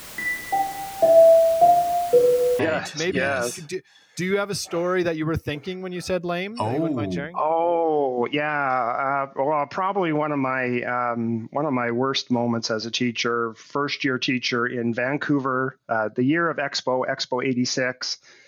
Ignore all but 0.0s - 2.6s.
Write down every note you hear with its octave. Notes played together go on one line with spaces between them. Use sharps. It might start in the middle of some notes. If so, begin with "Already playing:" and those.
B6
G5
E5
F5
B4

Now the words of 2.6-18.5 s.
yes, maybe yes. Do, do you have a story that you were thinking when you said lame? that you mind Oh. sharing? Oh yeah, uh, well probably one of my um, one of my worst moments as a teacher, first year teacher in Vancouver, uh, the year of Expo, Expo '86.